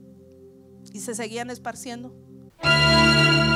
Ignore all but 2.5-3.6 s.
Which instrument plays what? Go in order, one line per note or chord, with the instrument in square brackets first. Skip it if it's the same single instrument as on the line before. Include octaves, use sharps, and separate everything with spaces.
[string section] D2 E4 F6